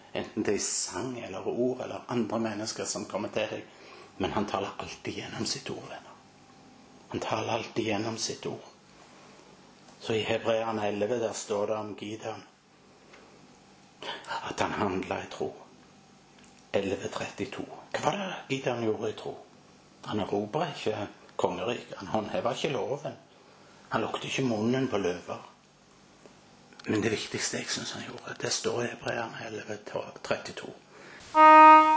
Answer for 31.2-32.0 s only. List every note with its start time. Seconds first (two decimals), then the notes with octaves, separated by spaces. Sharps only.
31.36 D#4